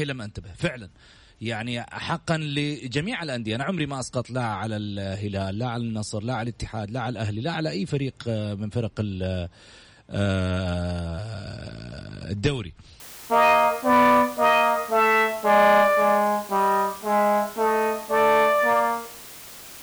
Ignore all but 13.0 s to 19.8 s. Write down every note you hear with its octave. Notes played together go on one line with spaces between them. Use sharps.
A#3 D#5
B3 D5
A#3 D#5
A3 E5
G#3 D5
G#3
G3 D#5
G#3 E5
A3 D#5
A3 D5
A#3